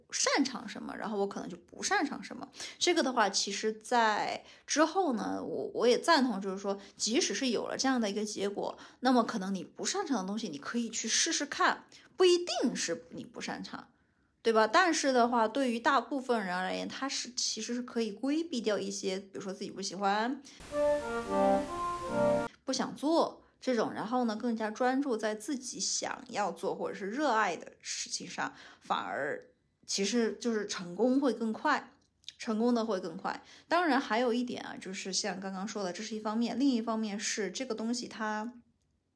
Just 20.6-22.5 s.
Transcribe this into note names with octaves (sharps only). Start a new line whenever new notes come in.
D4 D5
A#3 A#4
C3 G3 D4 G4
F4
C5
C3 G3 A#3 D4 A#4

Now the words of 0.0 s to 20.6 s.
擅长什么，然后我可能就不擅长什么。这个的话，其实在之后呢，我我也赞同，就是说，即使是有了这样的一个结果，那么可能你不擅长的东西，你可以去试试看，不一定是你不擅长，对吧？但是的话，对于大部分人而言，他是其实是可以规避掉一些，比如说自己不喜欢、